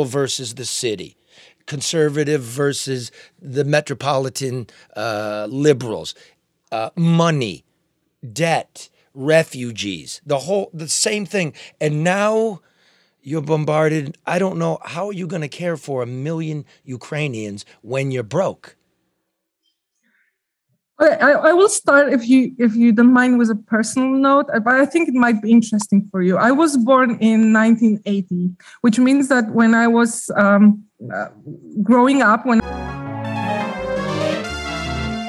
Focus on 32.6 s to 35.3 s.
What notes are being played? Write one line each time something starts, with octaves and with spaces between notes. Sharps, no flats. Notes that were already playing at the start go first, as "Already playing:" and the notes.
Already playing: C#2 F#3 B3 G#5
C#3
C#4
A2
A3 A5
G#5
F#3
D#5
G3 C5
G#1
D#3 C#5
D5
G#2
D#5
A3 E5
F5
D2
F5
E3 E5
F5
C3
A3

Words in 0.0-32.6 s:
versus the city, conservative versus the metropolitan uh, liberals, uh, money, debt, refugees, the whole the same thing. And now you're bombarded. I don't know how are you going to care for a million Ukrainians when you're broke. I, I, will start if you if you don't mind with a personal note, but I think it might be interesting for you. I was born in 1980, which means that when I was um, growing up, when